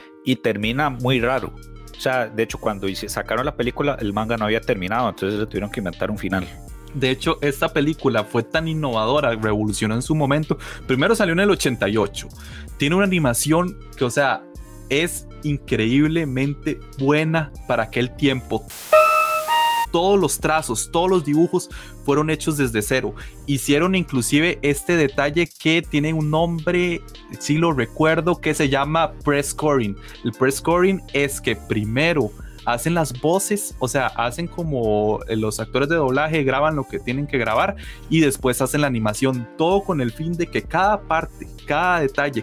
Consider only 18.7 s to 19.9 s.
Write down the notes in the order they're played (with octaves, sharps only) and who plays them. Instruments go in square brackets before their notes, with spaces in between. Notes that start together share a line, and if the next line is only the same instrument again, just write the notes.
[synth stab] D#5 D#6 [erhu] E6
[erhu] A#5